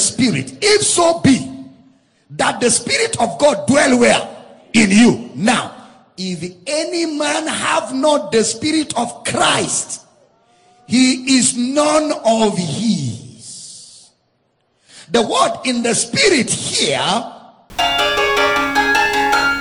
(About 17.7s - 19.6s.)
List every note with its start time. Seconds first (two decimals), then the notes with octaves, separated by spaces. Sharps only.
17.79 C#4 F5
17.98 G#4 D5
18.17 G#4 C#5
18.37 C#4 D5
18.56 C#4
18.75 G#4 G#5
18.95 G#4 A5
19.13 C#4
19.32 C#4 F6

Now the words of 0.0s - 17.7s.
spirit. If so be that the spirit of God dwell where? In you. Now, if any man have not the spirit of Christ, he is none of his. The word in the spirit here